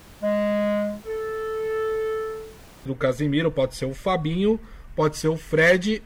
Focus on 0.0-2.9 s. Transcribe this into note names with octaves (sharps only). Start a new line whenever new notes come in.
G#3
A4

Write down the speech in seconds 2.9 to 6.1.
do Casimiro, pode ser o Fabinho, pode ser o Fred